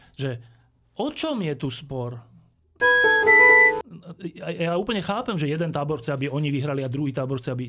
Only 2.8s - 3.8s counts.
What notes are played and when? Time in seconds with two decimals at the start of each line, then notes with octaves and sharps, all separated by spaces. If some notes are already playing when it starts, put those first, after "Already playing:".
2.81 B4 G#6
3.04 A4
3.22 G#4
3.26 A4 B6
3.39 B4
3.49 A4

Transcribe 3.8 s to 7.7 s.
Ja úplne chápem, že jeden tábor chce, aby oni vyhrali a druhý tábor chce, aby